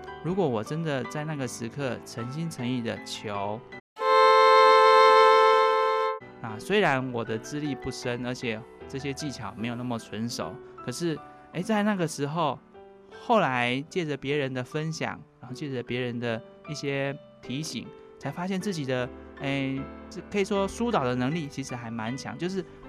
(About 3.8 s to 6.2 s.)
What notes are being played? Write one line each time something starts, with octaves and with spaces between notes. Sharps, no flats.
A4 C5